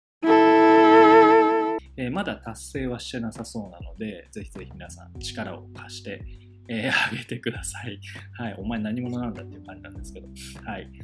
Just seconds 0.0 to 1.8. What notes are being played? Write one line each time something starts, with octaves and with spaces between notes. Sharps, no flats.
E4 A4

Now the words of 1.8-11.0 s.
えまだ達成はしてなさそうなので、ぜひぜひ皆さん力を貸して、えー、あげてください。はい。お前何者なんだっていう感じなんですけど。はい。